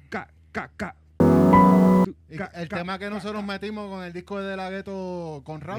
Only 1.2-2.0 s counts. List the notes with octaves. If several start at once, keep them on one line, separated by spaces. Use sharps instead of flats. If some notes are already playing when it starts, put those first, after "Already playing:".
Already playing: F#2 E3 G#3 B3
B5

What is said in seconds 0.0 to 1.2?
Ca, ca, ca,